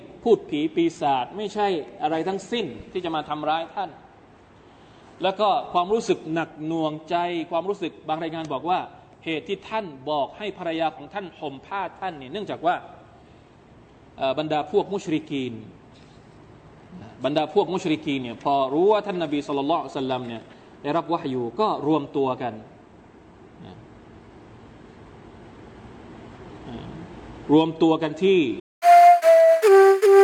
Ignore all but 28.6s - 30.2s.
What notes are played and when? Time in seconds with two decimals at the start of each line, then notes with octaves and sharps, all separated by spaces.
28.84 F5
29.24 E5
29.63 A4
29.67 G4
30.02 A4
30.06 G4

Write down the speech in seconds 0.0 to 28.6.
พูดผีปีศาจไม่ใช่อะไรทั้งสิ้นที่จะมาทำร้ายท่านแล้วก็ความรู้สึกหนักหน่วงใจความรู้สึกบางรายงานบอกว่าเหตุที่ท่านบอกให้ภรรยาของท่านห่มผ้าท่านเนี่ยเนื่องจากว่าบรรดาพวกมุชริกีนบรรดาพวกมุชริกีเนี่ยพอรู้ว่าท่านนาบีสุลต่านสัลลัมเนี่ยได้รับวะฮยูก็รวมตัวกันรวมตัวกันที่